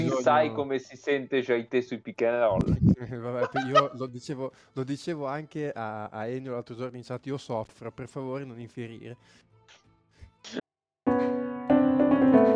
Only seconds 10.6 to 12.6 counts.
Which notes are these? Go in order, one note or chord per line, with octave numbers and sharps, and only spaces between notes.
B3 C#4
C4 D4
D4
C#4
C4
A3 B3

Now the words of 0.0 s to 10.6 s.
bisogno- sai come si sente già te sui pick and roll. Vabbè, io lo dicevo, lo dicevo anche a, a Ennio l'altro giorno in chat, io soffro, per favore non infierire.